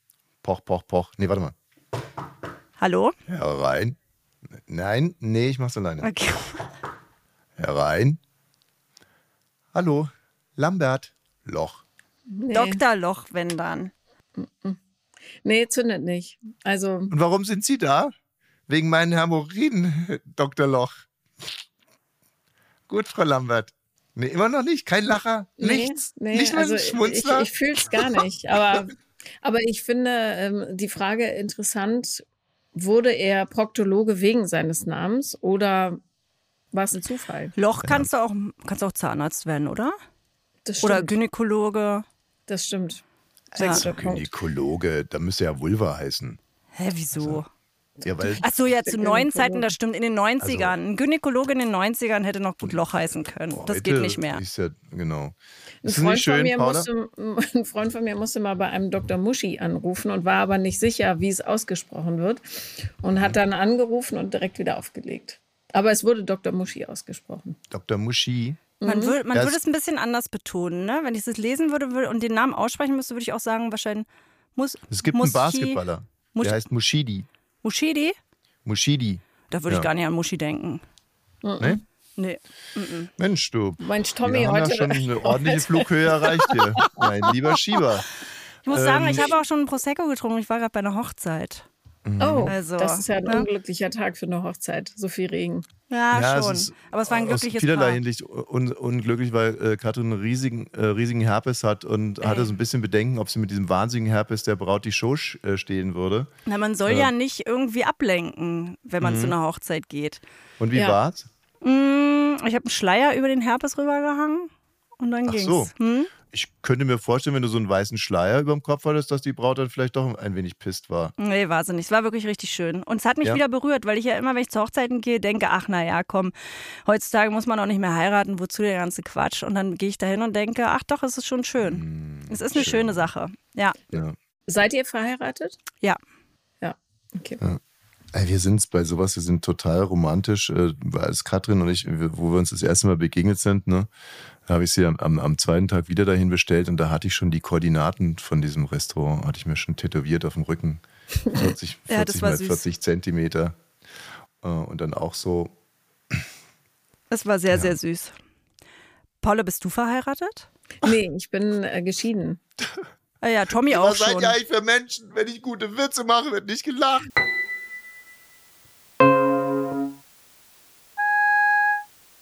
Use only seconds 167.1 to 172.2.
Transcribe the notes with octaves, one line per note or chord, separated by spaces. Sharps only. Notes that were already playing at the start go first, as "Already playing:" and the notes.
B6
C#3 C5
G#5